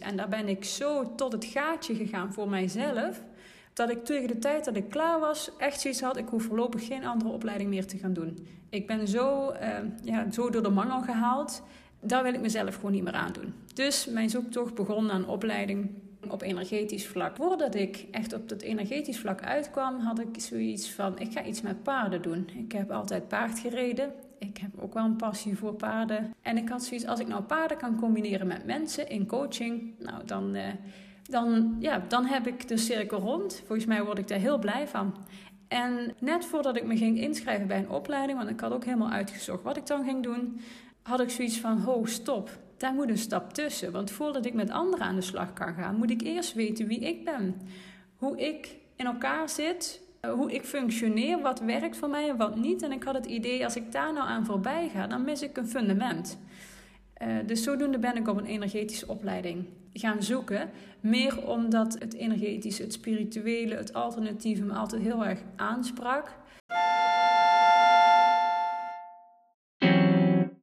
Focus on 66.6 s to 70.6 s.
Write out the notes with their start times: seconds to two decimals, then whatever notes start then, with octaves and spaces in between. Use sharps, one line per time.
66.72 F5 A5
69.82 E3 F#3 C4 C#4 F#4 G4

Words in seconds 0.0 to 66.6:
En daar ben ik zo tot het gaatje gegaan voor mijzelf. Dat ik tegen de tijd dat ik klaar was, echt zoiets had: ik hoef voorlopig geen andere opleiding meer te gaan doen. Ik ben zo, uh, ja, zo door de mangel gehaald. Daar wil ik mezelf gewoon niet meer aan doen. Dus mijn zoektocht begon naar een opleiding op energetisch vlak. Voordat ik echt op dat energetisch vlak uitkwam, had ik zoiets van: ik ga iets met paarden doen. Ik heb altijd paard gereden ik heb ook wel een passie voor paarden. En ik had zoiets, als ik nou paarden kan combineren met mensen in coaching, nou dan, uh, dan, ja, dan heb ik de cirkel rond. Volgens mij word ik daar heel blij van. En net voordat ik me ging inschrijven bij een opleiding, want ik had ook helemaal uitgezocht wat ik dan ging doen, had ik zoiets van: ho, stop. Daar moet een stap tussen. Want voordat ik met anderen aan de slag kan gaan, moet ik eerst weten wie ik ben. Hoe ik in elkaar zit, eh, hoe ik functioneer, wat werkt voor mij en wat niet. En ik had het idee, als ik daar nou aan voorbij ga, dan mis ik een fundament. Dus zodoende ben ik op een energetische opleiding gaan zoeken. Meer omdat het energetische, het spirituele, het alternatieve me altijd heel erg aansprak.